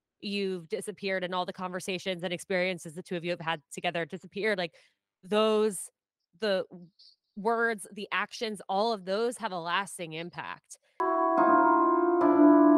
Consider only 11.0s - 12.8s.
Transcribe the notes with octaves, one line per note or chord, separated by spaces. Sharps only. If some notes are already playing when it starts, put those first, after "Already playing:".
Already playing: E4 F#4
D#4 F4
D4 E4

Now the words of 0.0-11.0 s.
you've disappeared and all the conversations and experiences the two of you have had together disappeared. Like those, the words, the actions, all of those have a lasting impact.